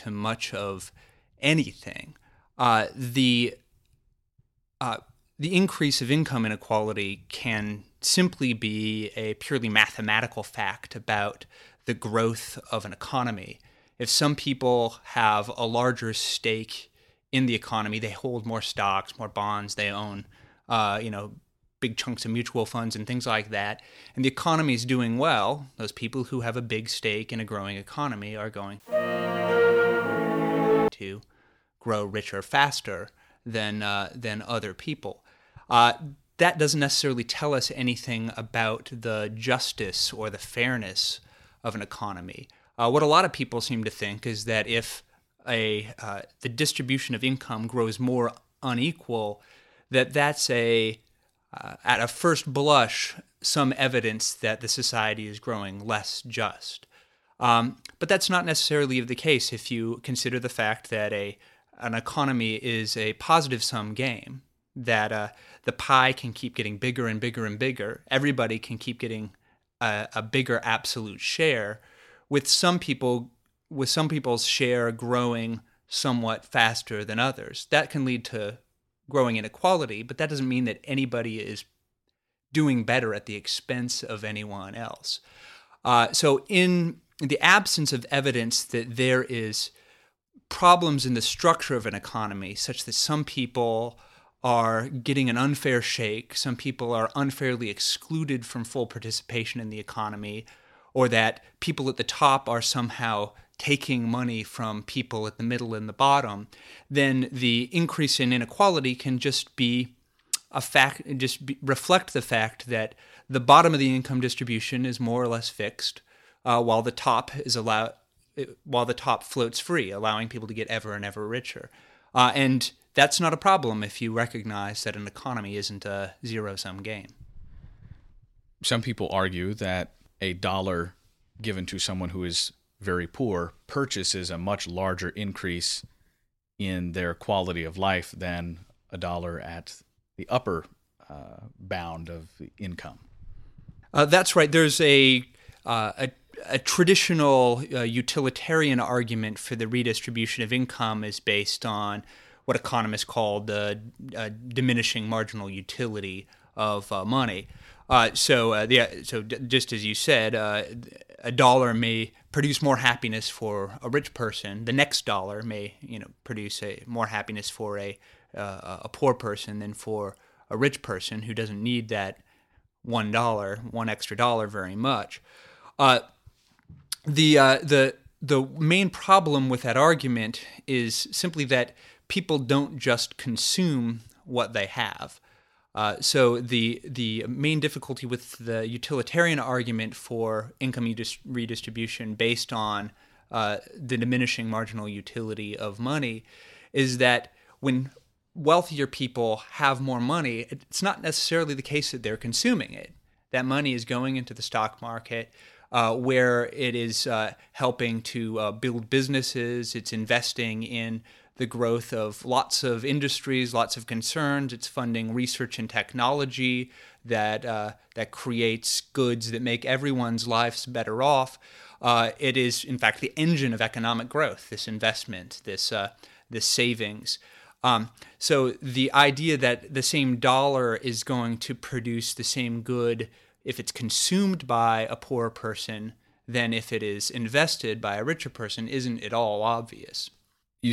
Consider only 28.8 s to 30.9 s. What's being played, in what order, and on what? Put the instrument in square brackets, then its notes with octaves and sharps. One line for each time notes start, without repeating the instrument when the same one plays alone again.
[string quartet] A2 F3 A#3 [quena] D#5
[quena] A#4
[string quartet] E3 A3 C#4
[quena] A4